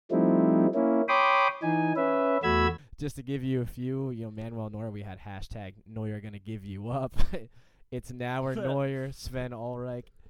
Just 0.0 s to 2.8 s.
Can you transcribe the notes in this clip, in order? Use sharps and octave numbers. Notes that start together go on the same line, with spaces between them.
F3 G3 A3 C4 D#4 E4
A#3 C#4 E4
C#5 G5 B5 C6 D6 D#6
E3 D#4 G#5
C#4 B4 E5
E2 A3 F#4 B5 E6 G#6